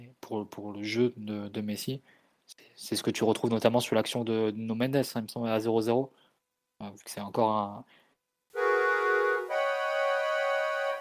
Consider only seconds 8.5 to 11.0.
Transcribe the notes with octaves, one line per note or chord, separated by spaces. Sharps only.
F#4 G#4 A#4 B4
C#5 D#5 F#5 G5 B5